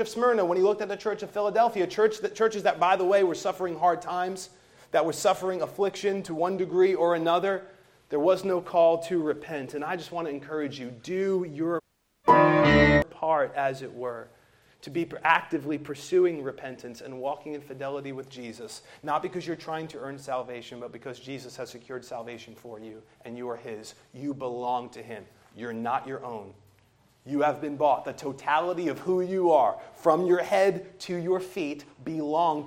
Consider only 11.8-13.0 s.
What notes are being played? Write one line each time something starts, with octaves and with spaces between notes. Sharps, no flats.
D#3 F3 D#4 B4 D5 B5
D2 D3 A#6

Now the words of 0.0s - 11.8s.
of Smyrna, when he looked at the church of Philadelphia, church that, churches that, by the way, were suffering hard times, that were suffering affliction to one degree or another, there was no call to repent. And I just want to encourage you do your